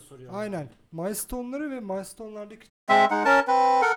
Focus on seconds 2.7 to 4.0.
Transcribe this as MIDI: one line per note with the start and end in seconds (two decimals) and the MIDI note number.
2.89 3.05 56
2.89 3.05 60
2.89 3.05 76
3.11 3.23 56
3.11 3.23 63
3.11 3.23 78
3.25 3.40 61
3.25 3.40 70
3.25 3.40 81
3.48 3.81 60
3.48 3.81 71
3.82 3.92 69
3.82 3.92 70
3.82 3.92 78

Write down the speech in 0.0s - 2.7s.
soruyor. Aynen. Milestone'ları ve milestone'lardaki